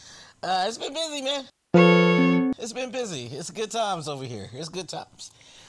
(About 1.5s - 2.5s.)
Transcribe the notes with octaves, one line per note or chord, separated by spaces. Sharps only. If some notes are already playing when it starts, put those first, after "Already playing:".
F3 A4 B4 C#5
C4